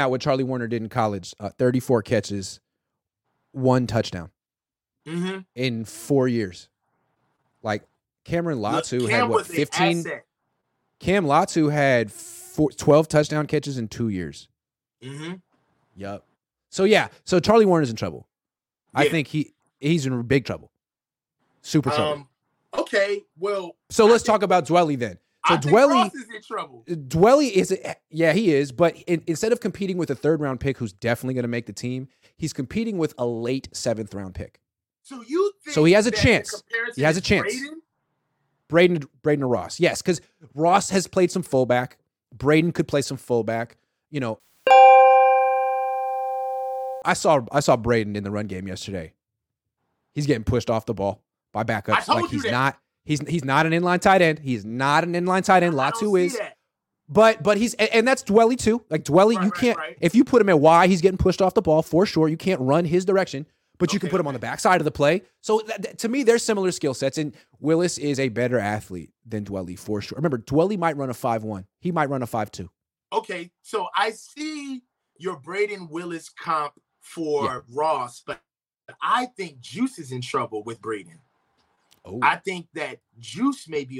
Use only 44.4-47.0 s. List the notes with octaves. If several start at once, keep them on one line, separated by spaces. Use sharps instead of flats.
C5 G5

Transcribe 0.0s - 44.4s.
out what Charlie Woerner did in college: uh, 34 catches, one touchdown Mm-hmm. in four years. Like Cameron Latu had what 15? Cam Latu had four, 12 touchdown catches in two years. Mm-hmm. Yep. So yeah, so Charlie Woerner is in trouble. I think he he's in big trouble, super trouble. Um. Okay. Well, so I let's think- talk about Dwelley then. So I Dwelley, is in trouble. Dwelley is yeah he is, but in, instead of competing with a third round pick who's definitely going to make the team, he's competing with a late seventh round pick. So you think So he has a chance. He has a chance. Brayden? Brayden Brayden or Ross, yes, because Ross has played some fullback. Brayden could play some fullback. You know,